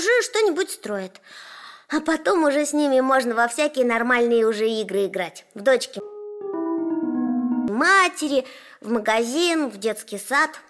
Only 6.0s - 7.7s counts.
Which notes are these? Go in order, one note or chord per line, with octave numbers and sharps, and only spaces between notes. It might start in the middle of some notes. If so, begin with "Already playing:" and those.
Already playing: G#4
G4
E4
E4
D#4
D#4
B3
B3
A#3
B3
D#4